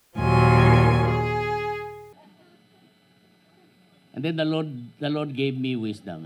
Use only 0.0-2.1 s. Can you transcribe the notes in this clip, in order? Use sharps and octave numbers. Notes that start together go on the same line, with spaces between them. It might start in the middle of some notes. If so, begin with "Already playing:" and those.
D#2 A#2 F3 F#3 G#5
G#4